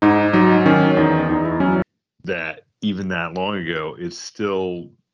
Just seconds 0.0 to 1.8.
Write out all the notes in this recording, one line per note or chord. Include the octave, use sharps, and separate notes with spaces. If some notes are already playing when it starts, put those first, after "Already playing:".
G#2 D#4
F#3 D#4
D#3 C#4
E2 D#4
E2 D#4
E4
F#3 C#4